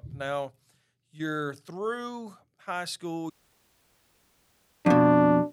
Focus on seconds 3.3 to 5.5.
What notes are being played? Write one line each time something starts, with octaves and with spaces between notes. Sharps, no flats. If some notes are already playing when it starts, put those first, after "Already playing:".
F2 B2 D4